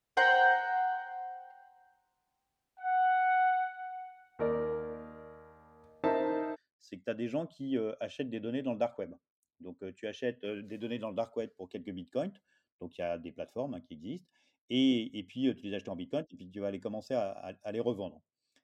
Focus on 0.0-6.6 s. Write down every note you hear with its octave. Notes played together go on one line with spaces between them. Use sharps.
C5 F#5 G5 A#5
F#5
D#2 A#4 D5
D#4 A#4 C5 E5 A5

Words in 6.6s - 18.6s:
c'est que tu as des gens qui achètent des données dans le dark web. Donc, tu achètes des données dans le dark web pour quelques bitcoins. Donc, il y a des plateformes hein, qui existent. Et, puis, tu les achètes en Bitcoin et puis tu vas aller commencer à, les revendre.